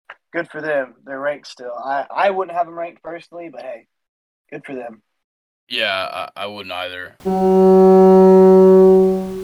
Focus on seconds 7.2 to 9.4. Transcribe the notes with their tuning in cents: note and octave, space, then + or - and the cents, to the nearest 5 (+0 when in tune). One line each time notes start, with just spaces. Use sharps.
F#3 +35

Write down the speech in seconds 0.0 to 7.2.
good for them. They're ranked still. I I wouldn't have them ranked personally, but hey, good for them. Yeah, I, I wouldn't either.